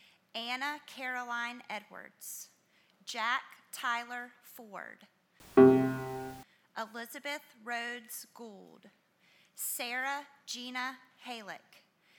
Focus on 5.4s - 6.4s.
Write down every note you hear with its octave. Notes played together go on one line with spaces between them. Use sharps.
C3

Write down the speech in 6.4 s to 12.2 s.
Elizabeth Rhodes Gould, Sarah Gina Halick,